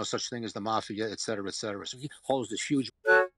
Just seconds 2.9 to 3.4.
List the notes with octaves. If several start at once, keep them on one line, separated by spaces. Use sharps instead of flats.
F#4 A4 C#5 F#6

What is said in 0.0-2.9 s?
such thing as the mafia, et cetera, et cetera. So he holds this huge